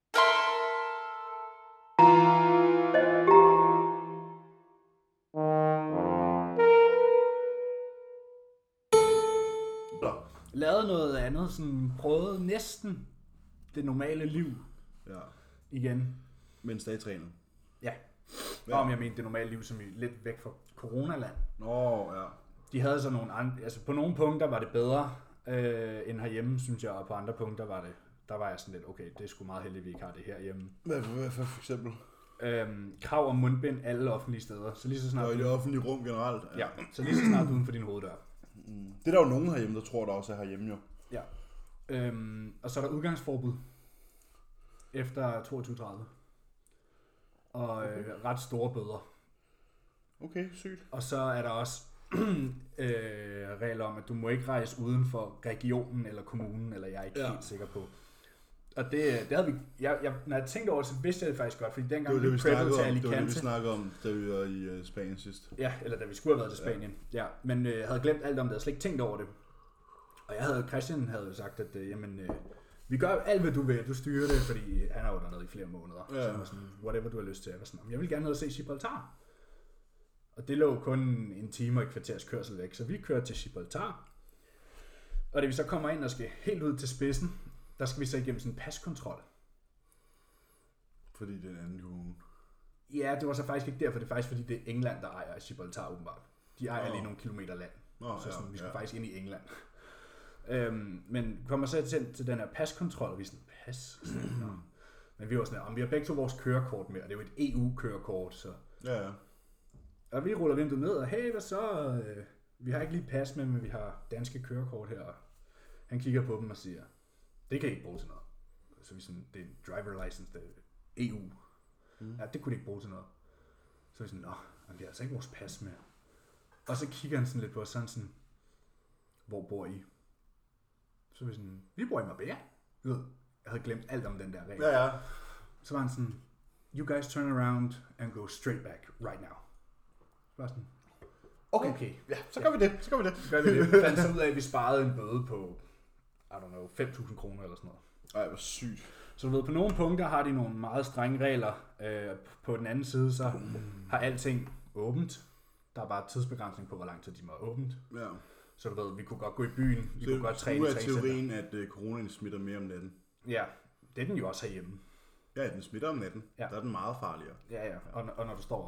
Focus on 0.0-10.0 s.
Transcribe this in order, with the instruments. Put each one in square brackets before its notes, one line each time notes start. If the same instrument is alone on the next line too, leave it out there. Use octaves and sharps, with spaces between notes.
[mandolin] A4 A#4 E5 C6
[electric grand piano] E3 F4 [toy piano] A#5
[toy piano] C5 D#5
G4 A#5
[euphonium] D#3
F2
A#4
B4
[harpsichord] A4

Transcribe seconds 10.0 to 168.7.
dig. lavet noget andet, sådan prøvet næsten det normale liv Ja. igen. Mens dag trænet. Ja. Ja. Ja. Om jeg mente det normale liv, som i lidt væk fra coronaland. Nå, ja. De havde så nogle andre, altså på nogle punkter var det bedre øh, end herhjemme, synes jeg, og på andre punkter var det, der var jeg sådan lidt, okay, det er sgu meget heldigt, at vi ikke har det herhjemme. Hvad, hvad for, for eksempel? Øhm, krav om mundbind alle offentlige steder, så lige så snart, Nå, i du, det offentlige rum generelt. ja, så lige så snart du er uden for din hoveddør. Mm. Det er der jo nogen herhjemme, der tror, der også er herhjemme jo. Ja. Øhm, og så er der udgangsforbud efter 22.30. Og øh, ret store bøder. Okay, sygt. Og så er der også øh, regler om, at du må ikke rejse uden for regionen eller kommunen, eller jeg er ikke Ja. helt sikker på. Og det, det havde vi, jeg, jeg, når jeg tænkte over det, så vidste jeg det faktisk godt, fordi Det dengang var det, vi snakkede til om, det var det, vi Alicante, snakkede om, da vi var i uh, Spanien sidst. ja, eller da vi skulle have været til Spanien, ja, ja men øh, havde glemt alt om det, havde slet ikke tænkt over det. Og jeg havde, Christian havde jo sagt, at øh, jamen, øh, vi gør alt, hvad du vil, du styrer det, fordi han er jo dernede i flere måneder. Ja. Så var sådan, whatever du har lyst til. Jeg var sådan, jeg vil gerne ned og se Gibraltar. Og det lå kun en time og et kvarters kørsel væk, så vi kørte til Gibraltar. Og da vi så kommer ind og skal helt ud til spidsen, der skal vi så igennem sådan en paskontrol. Fordi det er en anden kommune. Ja, det var så faktisk ikke derfor, det er faktisk fordi, det er England, der ejer Gibraltar åbenbart. De ejer Nå. lige nogle kilometer land. Nå, så sådan, vi skal ja. faktisk ind i England. Øhm, men kommer så til, til den her paskontrol, og vi er sådan, pas? Sådan. Men vi var sådan, om vi har begge to vores kørekort med, og det er jo et EU-kørekort, så... Ja, ja. Og vi ruller vinduet ned, og hey, hvad så? Øh, Vi har ikke lige pas med, men vi har danske kørekort her. Og han kigger på dem og siger, det kan I ikke bruge til noget. Så vi sådan, det er en driver license, det er EU. Mm. Ja, det kunne de ikke bruge til noget. Så vi sådan, nå, vi har altså ikke vores pas med. Og så kigger han sådan lidt på os, sådan sådan, hvor bor I? Så er vi sådan, vi bor i Marbella. Du ved, jeg havde glemt alt om den der regel. Ja, ja. Så var han sådan, you guys turn around and go straight back right now. Så var jeg sådan, Okay. okay. Ja, så gør vi det. Så gør vi det. Så gør vi det. Fandt så ud af, at vi sparede en bøde på, I don't know, 5.000 kroner eller sådan noget. Ej, hvor sygt. Så du ved, på nogle punkter har de nogle meget strenge regler. Øh, på den anden side, så har alting åbent. Der er bare tidsbegrænsning på, hvor lang tid de må åbent. Ja. Så du ved, vi kunne godt gå i byen, vi kunne godt træne i er teorien, at uh, coronaen smitter mere om natten. Ja, det er den jo også herhjemme. Ja, den smitter om natten. Ja. Der er den meget farligere. Ja, ja. Og, og når du står